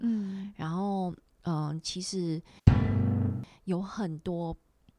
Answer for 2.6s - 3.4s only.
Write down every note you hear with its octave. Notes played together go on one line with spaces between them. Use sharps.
G2 B2 A3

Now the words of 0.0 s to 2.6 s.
嗯，然后。嗯，其实